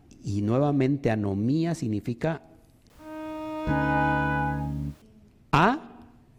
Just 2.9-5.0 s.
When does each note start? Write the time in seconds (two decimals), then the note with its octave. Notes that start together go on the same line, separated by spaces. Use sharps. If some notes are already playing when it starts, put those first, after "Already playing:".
3.03 D#4
3.67 D2 D3 C#4 B4 G#5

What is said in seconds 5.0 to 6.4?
a